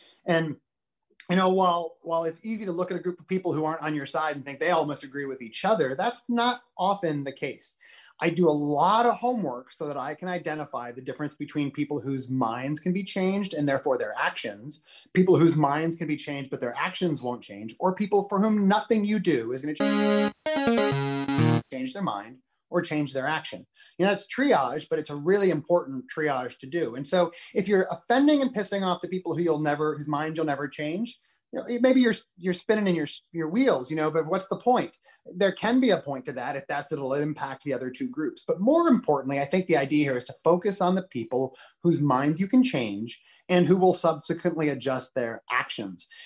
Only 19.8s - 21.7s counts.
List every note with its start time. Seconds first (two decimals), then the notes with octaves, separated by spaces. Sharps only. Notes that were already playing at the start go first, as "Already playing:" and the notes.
Already playing: G#3 C#4
20.46 D#4
20.56 C#4
20.67 A#3
20.78 G#3 C#4
20.92 C#3
21.28 C#3
21.38 A#2 D#3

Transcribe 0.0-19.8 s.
And you know, while while it's easy to look at a group of people who aren't on your side and think they all must agree with each other, that's not often the case. I do a lot of homework so that I can identify the difference between people whose minds can be changed and therefore their actions, people whose minds can be changed but their actions won't change, or people for whom nothing you do is going to